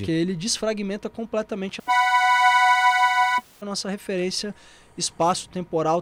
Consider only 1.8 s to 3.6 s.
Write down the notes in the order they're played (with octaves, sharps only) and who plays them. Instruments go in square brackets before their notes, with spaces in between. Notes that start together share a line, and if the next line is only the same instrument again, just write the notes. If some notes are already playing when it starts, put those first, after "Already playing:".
[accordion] F#5 B5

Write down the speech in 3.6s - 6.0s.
a nossa referência espaço-temporal